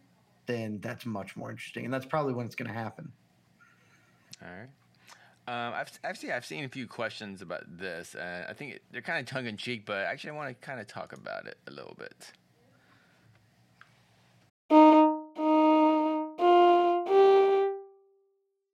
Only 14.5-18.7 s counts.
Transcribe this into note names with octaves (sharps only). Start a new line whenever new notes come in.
D#4
D#4
F4
G4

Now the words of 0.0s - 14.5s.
then that's much more interesting, and that's probably when it's going to happen. All right. Um, I've I've seen I've seen a few questions about this. I think it, they're kind of tongue in cheek, but actually I want to kind of talk about it a little bit.